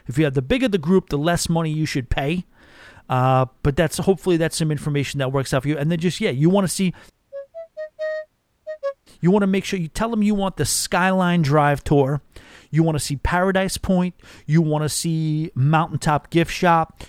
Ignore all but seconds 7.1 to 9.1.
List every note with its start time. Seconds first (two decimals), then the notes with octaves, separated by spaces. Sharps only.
7.33 C#5
7.55 E5
7.77 D#5
7.99 D#5
8.67 D#5
8.83 C#5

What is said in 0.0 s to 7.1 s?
If you have the bigger the group, the less money you should pay. Uh, but that's hopefully that's some information that works out for you. And then just yeah, you want to see,